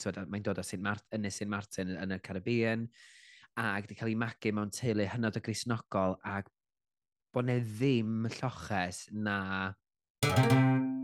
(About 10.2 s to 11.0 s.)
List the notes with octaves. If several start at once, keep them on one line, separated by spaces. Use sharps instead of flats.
D3
F#2
C3
A#3
C3